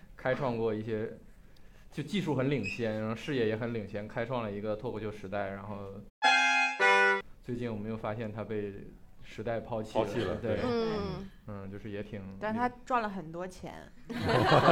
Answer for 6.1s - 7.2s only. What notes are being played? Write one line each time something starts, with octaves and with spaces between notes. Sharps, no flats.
C4 F5 G5 G#5
G3 B4